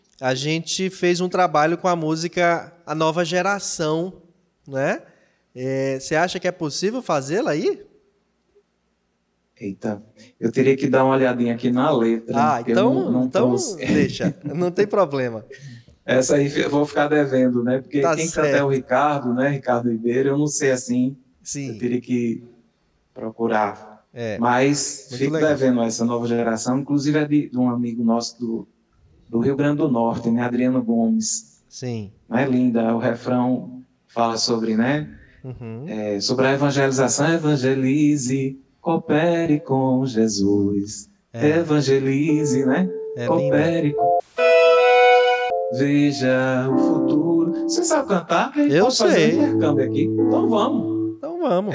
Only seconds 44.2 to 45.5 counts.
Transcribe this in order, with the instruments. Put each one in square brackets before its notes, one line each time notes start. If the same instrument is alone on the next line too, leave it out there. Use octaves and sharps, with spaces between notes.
[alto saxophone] B4 [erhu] E5
[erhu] F#5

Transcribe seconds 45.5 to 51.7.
veja o futuro. Você sabe cantar? Eu sei. fazer um intercâmbio aqui. Então vamos. Então vamos.